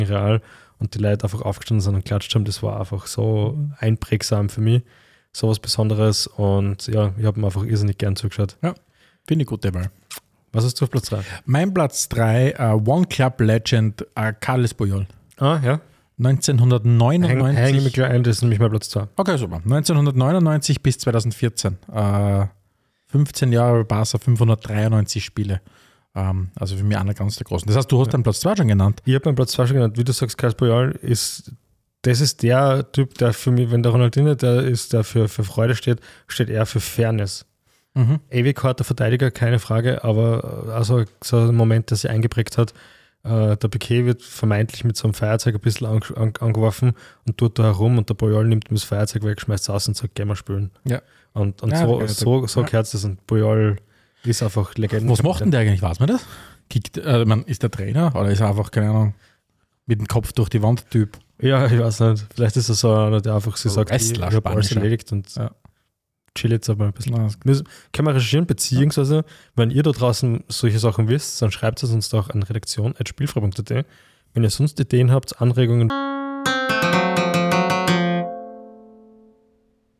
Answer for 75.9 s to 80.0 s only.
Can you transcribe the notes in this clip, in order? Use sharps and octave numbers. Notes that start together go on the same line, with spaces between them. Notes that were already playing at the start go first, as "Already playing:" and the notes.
Already playing: C#4
C4
A3
F3
F#3
F3
F3
F#3
F#3
F3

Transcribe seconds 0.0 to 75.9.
Real und die Leute einfach aufgestanden sind und klatscht haben, das war einfach so einprägsam für mich. So was Besonderes und ja, ich habe mir einfach irrsinnig gern zugeschaut. Finde ich gute Wahl. Was hast du auf Platz 3? Mein Platz 3, äh, One Club Legend, äh, Carles Puyol. Ah, ja. 1999. Hänge ich mich gleich ein, das ist nämlich mein Platz 2. Okay, super. 1999 bis 2014. Äh, 15 Jahre Barca, 593 Spiele. Ähm, also für mich einer ganz der großen. Das heißt, du hast deinen Platz 2 schon genannt. Ich habe meinen Platz 2 schon genannt. Wie du sagst, Carlos Puyol ist, das ist der Typ, der für mich, wenn der Ronaldinho der ist, der für, für Freude steht, steht er für Fairness. Mhm. Ewig harter Verteidiger, keine Frage, aber äh, also so ein Moment, der sich eingeprägt hat. Äh, der Piquet wird vermeintlich mit so einem Feuerzeug ein bisschen ang ang angeworfen und tut da herum und der Puyol nimmt ihm das Feuerzeug weg, schmeißt es aus und sagt, geh mal spülen. Ja. Und, und Ja, so, so, so ja. gehört es und Puyol ist einfach Legende. Was macht denn der eigentlich? Weiß man das? Kickt, äh, man, ist der Trainer oder ist er einfach, keine Ahnung, mit dem Kopf durch die Wand Typ? Ja, ich weiß nicht. Vielleicht ist er so einer, der einfach so So sagt, Wrestler, ich habe alles erledigt und Ja. Chill jetzt aber ein bisschen. Müssen- Können wir recherchieren, beziehungsweise, wenn ihr da draußen solche Sachen wisst, dann schreibt es uns doch an redaktion.spielfrei.at. Wenn ihr sonst Ideen habt, Anregungen,